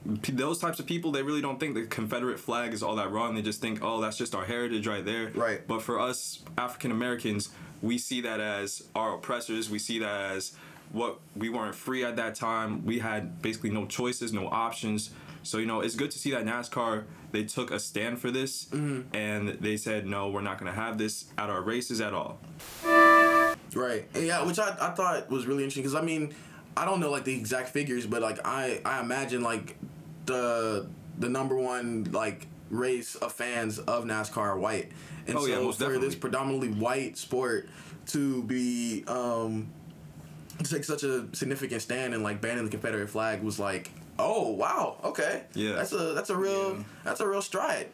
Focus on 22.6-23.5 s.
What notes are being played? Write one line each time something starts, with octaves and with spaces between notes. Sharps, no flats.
E4 D5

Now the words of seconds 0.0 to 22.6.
p- those types of people, they really don't think the Confederate flag is all that wrong. They just think, oh, that's just our heritage right there. Right. But for us African Americans, we see that as our oppressors. We see that as what we weren't free at that time. We had basically no choices, no options. So you know, it's good to see that NASCAR they took a stand for this Mm-hmm. and they said no, we're not going to have this at our races at all.